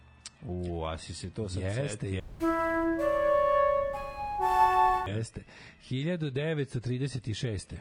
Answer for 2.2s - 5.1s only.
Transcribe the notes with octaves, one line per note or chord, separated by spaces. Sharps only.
E4
C#5 D5
G#5
F#4 A5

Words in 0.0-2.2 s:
U, a si se to sad Jeste, setio.